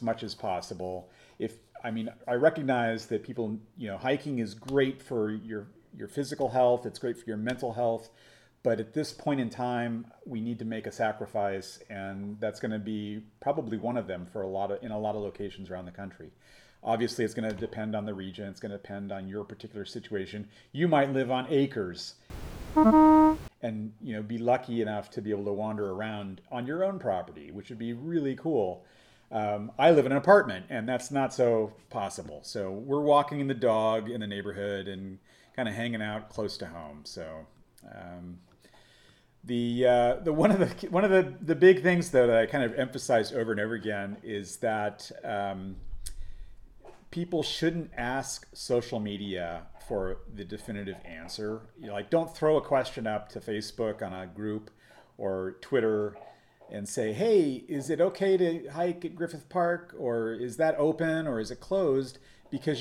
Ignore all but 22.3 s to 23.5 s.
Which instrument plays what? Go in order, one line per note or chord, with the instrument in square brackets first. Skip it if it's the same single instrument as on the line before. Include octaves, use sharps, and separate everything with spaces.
[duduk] D#4
A3
D#4